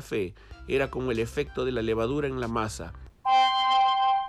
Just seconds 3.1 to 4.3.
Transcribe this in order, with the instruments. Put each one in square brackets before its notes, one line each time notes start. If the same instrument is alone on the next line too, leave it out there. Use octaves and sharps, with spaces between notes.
[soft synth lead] G5 [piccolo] C6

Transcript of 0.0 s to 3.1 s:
fe era como el efecto de la levadura en la masa.